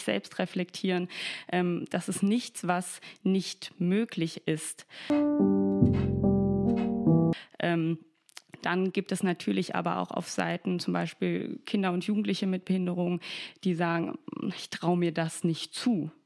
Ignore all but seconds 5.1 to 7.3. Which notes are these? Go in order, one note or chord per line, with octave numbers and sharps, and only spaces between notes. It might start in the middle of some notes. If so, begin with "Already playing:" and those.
Already playing: D4
G3
F1
G3
A#3
E3